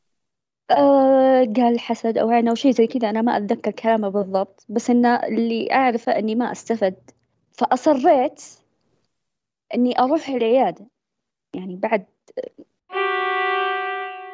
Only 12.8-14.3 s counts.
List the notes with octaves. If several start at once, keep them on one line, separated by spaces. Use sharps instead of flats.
F#4 G4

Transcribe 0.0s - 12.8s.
آه قال حسد أو عين أو شيء زي كذا. أنا ما أتذكر كلامه بالضبط. بس إنه اللي أعرفه إني ما أستفد. فأصريت. إني أروح العيادة. يعني بعد